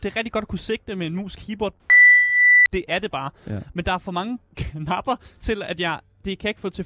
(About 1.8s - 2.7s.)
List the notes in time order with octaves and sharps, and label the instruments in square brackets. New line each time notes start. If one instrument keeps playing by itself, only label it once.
[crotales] B6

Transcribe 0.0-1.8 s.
Det er rigtig godt at kunne sigte med en mus keyboard.